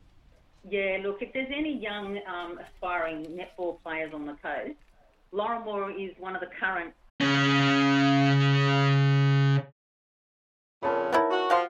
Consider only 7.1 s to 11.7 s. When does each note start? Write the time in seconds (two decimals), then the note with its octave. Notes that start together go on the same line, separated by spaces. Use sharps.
7.21 C#3 C#4
10.83 F2 A#2 C#3 A#4 A5 B5
11.13 B3 D#4 E4 A#4 C#5 A5
11.31 F#4
11.50 F3 F#4 F5 C6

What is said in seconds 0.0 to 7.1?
Yeah, look, if there's any young um, aspiring netball players on the coast, Lauren Moore is one of the current